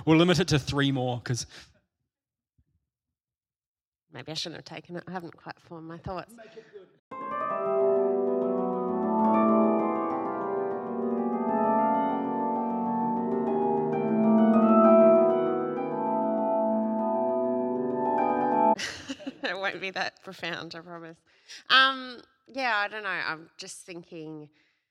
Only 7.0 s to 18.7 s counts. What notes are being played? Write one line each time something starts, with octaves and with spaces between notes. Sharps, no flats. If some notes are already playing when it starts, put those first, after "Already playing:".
C5
C#5
D5
D#5
G3 E5
G3
B2
B2
B3
B3
F#3
F#3
B3
A2
D4
A2
C#5
C3 D5
G#3
B3
G#3 C5
B3 C#5
C3 G4
G3 F4
G3
B3
A#2 F#4
G3
B3
G#4
F#3 G4
A3 G#4
C#3 A4
D#5
C#3 D5
F#3 F5
F#3 F#5
A#3 G5
D3
D3
F#3 G5
F#3
D3
D#3
C3
C3
D#3 G#5
C3
D#3
A2 G5
A2
A#3
F#3 F#5
A2 D#5
E5
F#3
E4 G5
D#3
B3
E4 F#5
D#3
D#3
C#4 G5
A3
E4
E4 F#5
A3
A3
B2
B2
B3
B2 G5
B3
B2
G3
D3
D3
D3 G#5
B3 G5
G#5
D3 G5
A3 G#5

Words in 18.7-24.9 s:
it won't be that profound, I promise. Um, yeah, I don't know. I'm just thinking